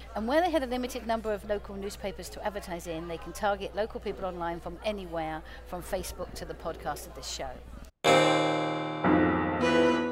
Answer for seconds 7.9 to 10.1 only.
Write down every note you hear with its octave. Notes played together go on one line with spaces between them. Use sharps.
D#2 A#2 C4
B1 F2 G#2
E2 E3 B4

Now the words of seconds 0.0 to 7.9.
And where they had a limited number of local newspapers to advertise in, they can target local people online from anywhere, from Facebook to the podcast of this show.